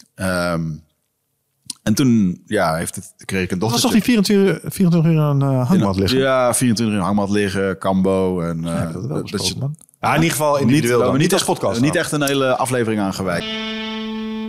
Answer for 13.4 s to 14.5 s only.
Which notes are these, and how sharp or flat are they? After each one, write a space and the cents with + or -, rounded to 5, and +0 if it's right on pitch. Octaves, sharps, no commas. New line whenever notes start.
A3 -5